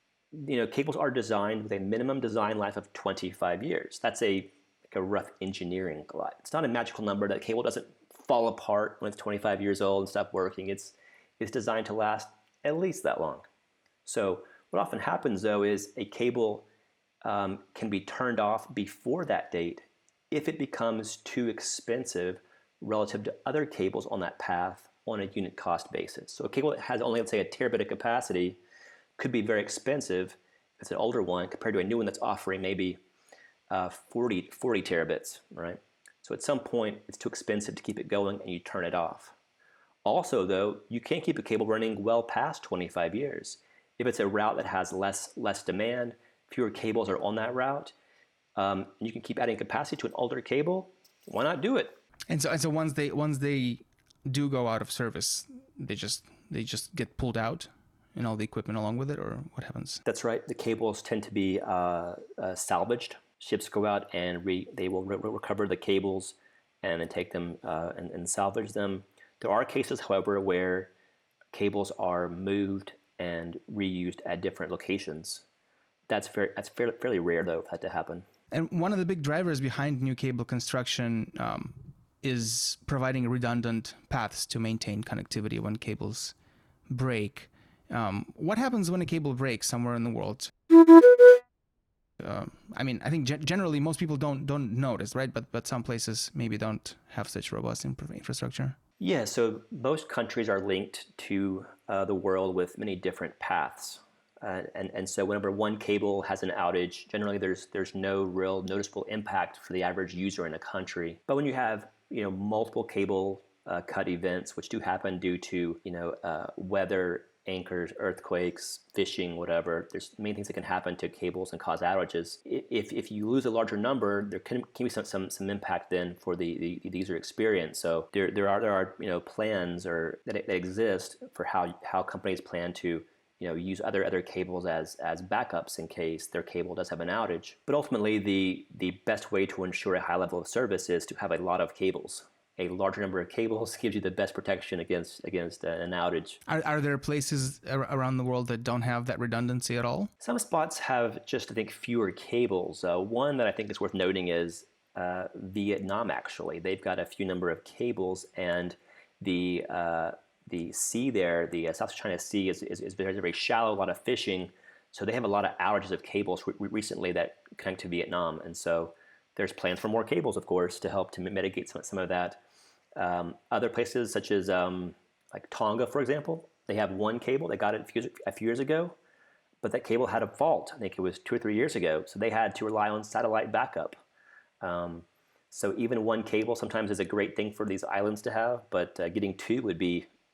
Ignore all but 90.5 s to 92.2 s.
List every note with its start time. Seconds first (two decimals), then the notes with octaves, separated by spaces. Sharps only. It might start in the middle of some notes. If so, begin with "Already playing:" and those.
90.71 E4
90.87 E4
91.02 B4
91.18 B4